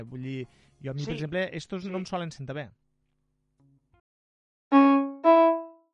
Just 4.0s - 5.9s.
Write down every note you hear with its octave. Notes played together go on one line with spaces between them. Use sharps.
C#4
E4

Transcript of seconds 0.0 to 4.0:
Vull dir, jo a mi, Sí, per exemple, estos sí. no em solen sentar bé.